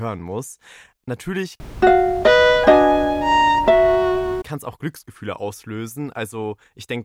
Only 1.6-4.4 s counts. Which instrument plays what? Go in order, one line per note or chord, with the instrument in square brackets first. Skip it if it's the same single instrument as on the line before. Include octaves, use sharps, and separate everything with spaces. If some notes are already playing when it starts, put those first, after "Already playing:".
[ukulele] F#4 F5
[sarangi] B4 [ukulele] D#5
[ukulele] D4 F#4 D#5 [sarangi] G#5
[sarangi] A#5
[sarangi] F#4 [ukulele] E5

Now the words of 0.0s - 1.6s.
hören muss. Natürlich